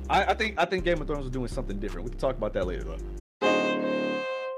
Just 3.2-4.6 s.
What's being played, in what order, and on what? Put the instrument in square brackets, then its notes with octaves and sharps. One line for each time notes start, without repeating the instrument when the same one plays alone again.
[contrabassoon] D1 [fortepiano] D#4 F#4 G#4 [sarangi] C5
[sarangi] C5